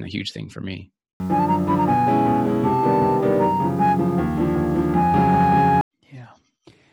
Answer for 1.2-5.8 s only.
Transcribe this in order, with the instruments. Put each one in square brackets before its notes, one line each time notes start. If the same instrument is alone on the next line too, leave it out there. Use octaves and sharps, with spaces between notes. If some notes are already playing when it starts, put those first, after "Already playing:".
Already playing: [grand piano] F#2
[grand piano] D3 F3 [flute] G#5
[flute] A5
[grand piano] F#2 [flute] A#5
[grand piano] D3 F3 [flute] B5
[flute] A#5
[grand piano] B2 [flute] G#5
[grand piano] G#3 C#4 E4
B2
G#3 C#4 E4
[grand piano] C3 [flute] A5
[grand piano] D#3 G3 B3 D4
C3
D#3 G3 B3 D4
[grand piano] F#2 [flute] A#5
[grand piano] C#3 F3
[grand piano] F#2 [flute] G#5
[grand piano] C#3 F3
D#2
D3 F3
D#2
D3 F3
[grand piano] F2 [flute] G#5
[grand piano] C#3 F#3
F2
C#3 F#3